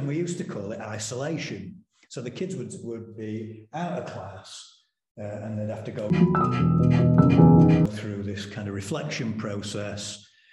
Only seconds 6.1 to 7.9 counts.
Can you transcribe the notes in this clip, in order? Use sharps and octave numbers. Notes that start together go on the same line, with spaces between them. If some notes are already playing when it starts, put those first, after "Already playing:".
Already playing: D#2 F#3 B5
F#3
E6
B2 D#6
E1
B2
B2
F#1 E6
E2
D#3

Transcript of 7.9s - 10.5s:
through this kind of reflection process